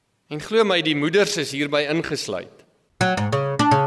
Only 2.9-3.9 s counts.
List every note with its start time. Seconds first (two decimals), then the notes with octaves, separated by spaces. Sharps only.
3.01 F#3
3.17 G#2
3.33 C#3
3.59 D4
3.71 C#3